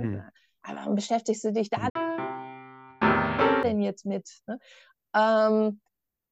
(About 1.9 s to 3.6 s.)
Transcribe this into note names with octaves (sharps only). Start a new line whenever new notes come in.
E4
C3
E2 A2 C3 D#3
C4 C#4 G4 A4 A#4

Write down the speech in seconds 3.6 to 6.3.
denn jetzt mit? Ne? Ähm,